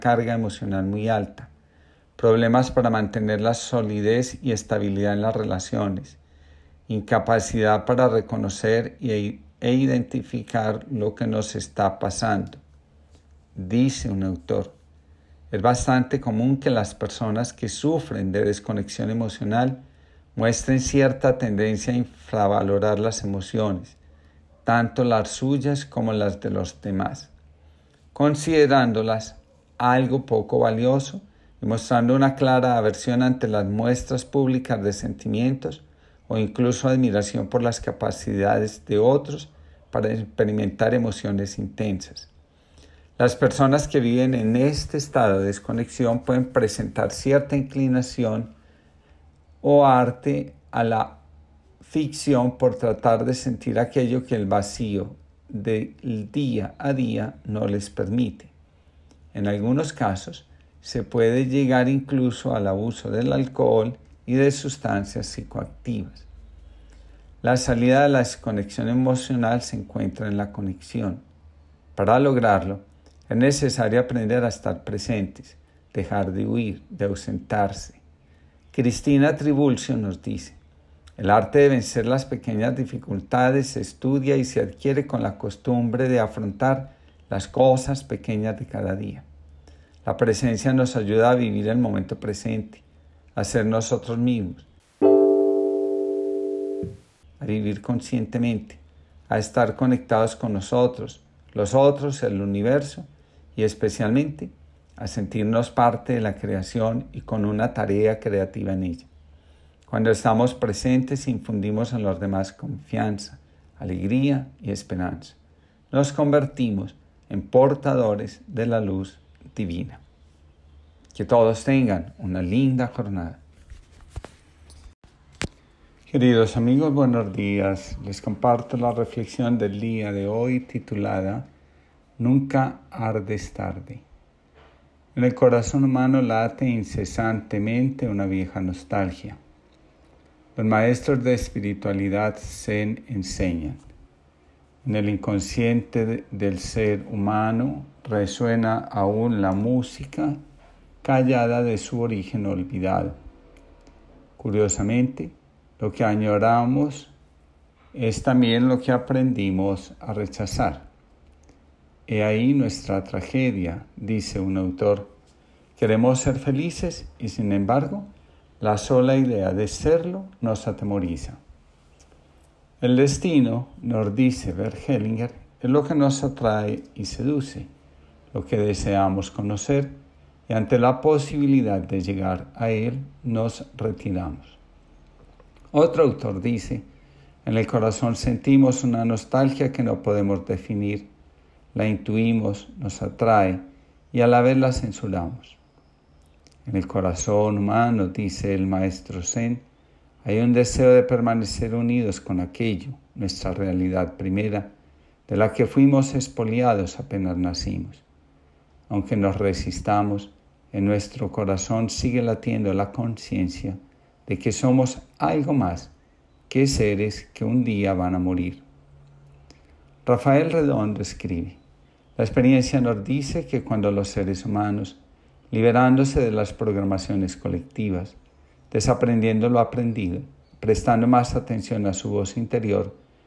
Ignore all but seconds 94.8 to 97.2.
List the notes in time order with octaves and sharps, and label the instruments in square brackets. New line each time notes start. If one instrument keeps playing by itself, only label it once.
[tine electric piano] D4 G4 A4 C5 E5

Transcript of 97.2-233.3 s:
a vivir conscientemente, a estar conectados con nosotros, los otros, el universo y especialmente a sentirnos parte de la creación y con una tarea creativa en ella. Cuando estamos presentes infundimos en los demás confianza, alegría y esperanza. Nos convertimos en portadores de la luz divina. Que todos tengan una linda jornada. Queridos amigos, buenos días. Les comparto la reflexión del día de hoy titulada Nunca ardes tarde. En el corazón humano late incesantemente una vieja nostalgia. Los maestros de espiritualidad Zen enseñan. En el inconsciente del ser humano resuena aún la música callada de su origen olvidado. Curiosamente, lo que añoramos es también lo que aprendimos a rechazar. He ahí nuestra tragedia, dice un autor. Queremos ser felices y sin embargo, la sola idea de serlo nos atemoriza. El destino, nos dice Bert Hellinger, es lo que nos atrae y seduce, lo que deseamos conocer y ante la posibilidad de llegar a Él nos retiramos. Otro autor dice, en el corazón sentimos una nostalgia que no podemos definir, la intuimos, nos atrae y a la vez la censuramos. En el corazón humano, dice el maestro Zen, hay un deseo de permanecer unidos con aquello, nuestra realidad primera, de la que fuimos expoliados apenas nacimos. Aunque nos resistamos, en nuestro corazón sigue latiendo la conciencia de que somos algo más que seres que un día van a morir. Rafael Redondo escribe, la experiencia nos dice que cuando los seres humanos, liberándose de las programaciones colectivas, desaprendiendo lo aprendido, prestando más atención a su voz interior,